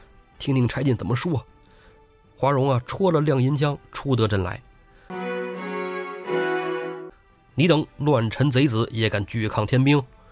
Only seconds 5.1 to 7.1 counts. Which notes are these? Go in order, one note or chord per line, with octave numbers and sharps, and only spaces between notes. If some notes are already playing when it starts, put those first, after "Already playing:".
Already playing: F#3 B3
F#4 B4
F#3 C#4 G#4 C#5
E3 C#4 F#4 B4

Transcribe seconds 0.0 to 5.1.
听听柴进怎么说。”华容啊，戳了亮银枪，出得阵来。